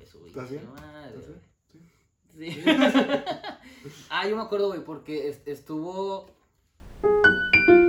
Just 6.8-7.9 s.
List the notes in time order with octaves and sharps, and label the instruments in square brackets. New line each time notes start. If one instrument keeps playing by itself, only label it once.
[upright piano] G#4
F#6
D7
F4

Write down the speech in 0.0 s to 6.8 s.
de su ¿Estás bien? madre, ¿Estás bien? Sí. Sí. ah, yo me acuerdo, güey, porque est- estuvo